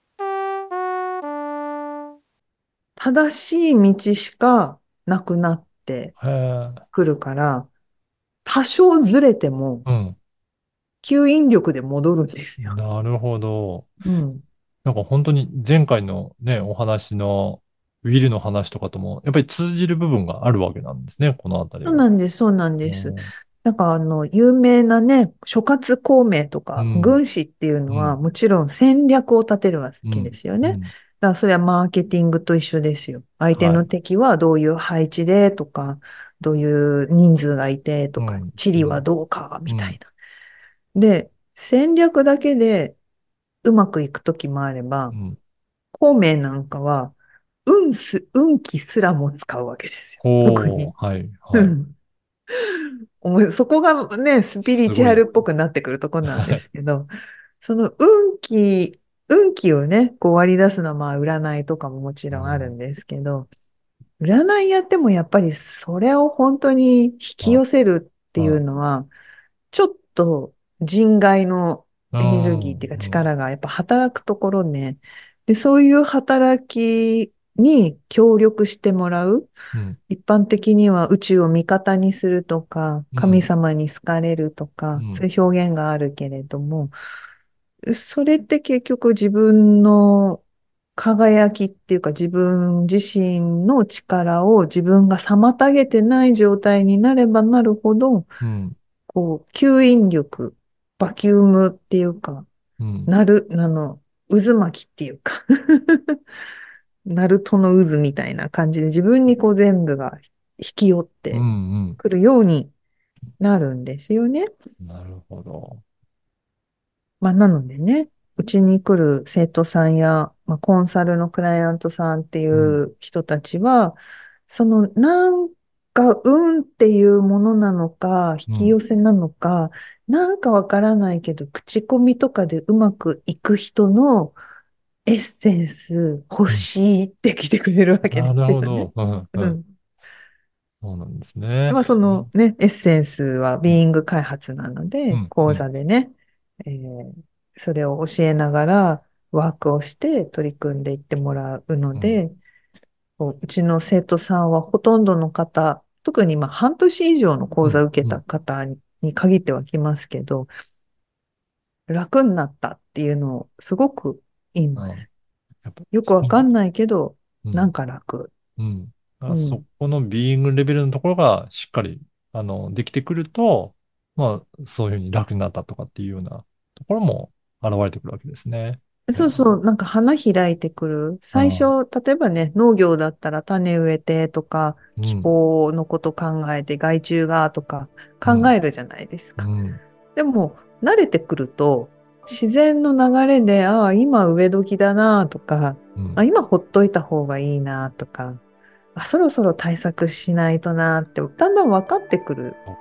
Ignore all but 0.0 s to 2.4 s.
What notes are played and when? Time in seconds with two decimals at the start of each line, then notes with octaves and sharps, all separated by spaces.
0.20 G4
0.71 F#4
1.22 D4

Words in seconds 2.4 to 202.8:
正しい道しかなくなって。くるから、多少ずれてもうん。吸引力で戻るんですよ。なるほど。うん。なんか本当に前回のね、お話のウィルの話とかとも、やっぱり通じる部分があるわけなんですね、このあたりは。そうなんです、そうなんです。うんなんかあの、有名なね、諸葛孔明とかうん軍師っていうのは、うんもちろん戦略を立てるわけですよね。うんだからそれはマーケティングと一緒ですよ。相手の敵はどういう配置でとか、どういう人数がいてとかうん、地理はどうかみたいな。で、戦略だけでうまくいくときもあればう、ん孔明なんかは、運す、運気すらも使うわけですよ。ほ特にう。はい。うはい。そこがね、スピリチュアルっぽくなってくるとこなんですけど、その運気、運気をね、こう割り出すのはまあ占いとかももちろんあるんですけど、占いやってもやっぱりそれを本当に引き寄せるっていうのは、ちょっと人外のエネルギーっていうか力がやっぱ働くところね。で、そういう働きに協力してもらう。うん。一般的には宇宙を味方にするとかうん、神様に好かれるとか、うん。そういう表現があるけれども、それって結局自分の輝きっていうか自分自身の力を自分が妨げてない状態になればなるほど、うん。こう、吸引力、バキュームっていうか、うん。なる、あの、渦巻きっていうか、ナルトの渦みたいな感じで自分にこう全部が引き寄ってうんくるようになるんですよね。うん。なるほど。まあ、なのでね、うちに来る生徒さんや、まあ、コンサルのクライアントさんっていう人たちは、そのなんか運っていうものなのか、引き寄せなのか、なんかわからないけど、口コミとかでうまくいく人のエッセンス欲しいって来てくれるわけですよね。なるほど。うんううん。ん。そうなんですね。まあ、そのね、エッセンスはビーイング開発なのでうん、講座でね、えーそれを教えながらワークをして取り組んでいってもらうので、こううちの生徒さんはほとんどの方、特にまあ半年以上の講座を受けた方に限ってはきますけど、楽になったっていうのをすごく言いうんよくわかんないけど、うん。なんか楽。うん。あうん。そこのビーイングレベルのところがしっかり、あの、できてくると、まあ、そういうふうに楽になったとかっていうようなところも現れてくるわけですね。そうそう、なんか花開いてくる。最初、例えばね、農業だったら種植えてとか、うん気候のこと考えて害虫がとか考えるじゃないですか。うん。でも、慣れてくると、自然の流れで、ああ、今植え時だなとか、うんあ、今ほっといた方がいいなとか、あ、そろそろ対策しないとなって、だんだん分かってくる